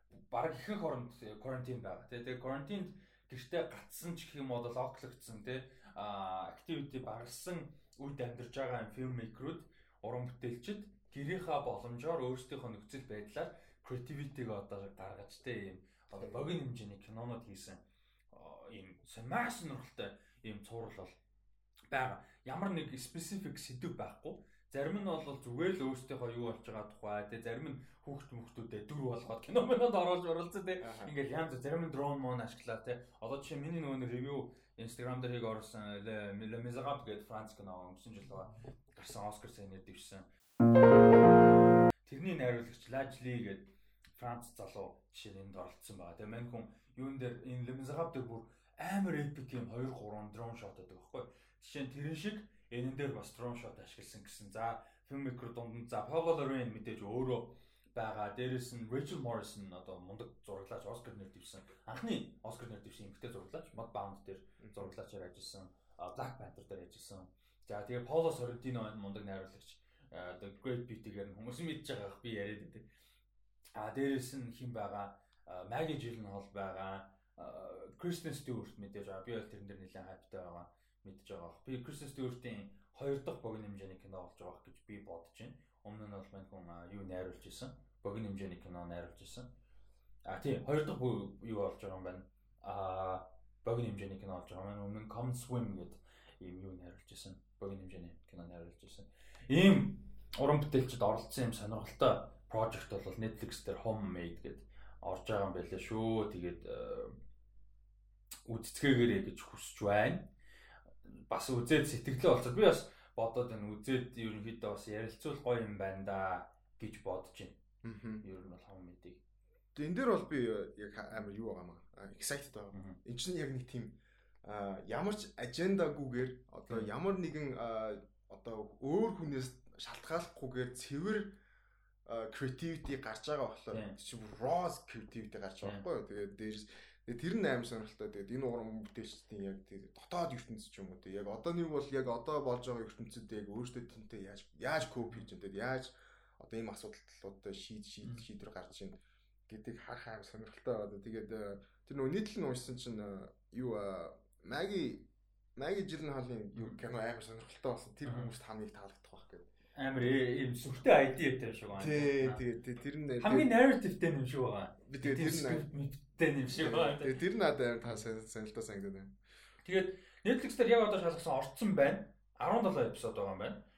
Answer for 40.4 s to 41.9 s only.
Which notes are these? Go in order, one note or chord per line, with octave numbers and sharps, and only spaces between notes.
A#2
C5
A#4
A#2 F4 G#4
A#4
F3 F4 G#4